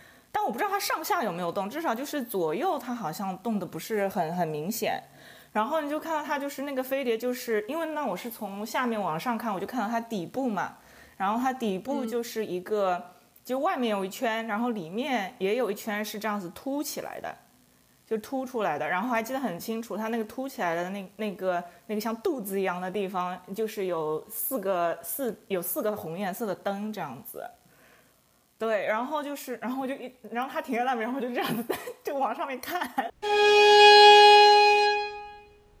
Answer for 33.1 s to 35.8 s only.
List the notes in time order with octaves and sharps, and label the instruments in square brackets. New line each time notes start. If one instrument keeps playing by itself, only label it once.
[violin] G#4 G#5